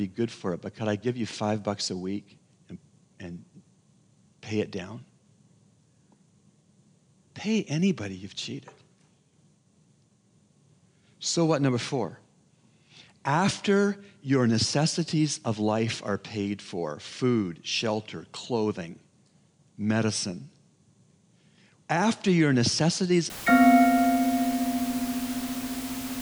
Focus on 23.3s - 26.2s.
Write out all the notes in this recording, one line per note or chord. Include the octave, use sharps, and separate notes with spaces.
B3 C4 F5 F6 A#6 C#7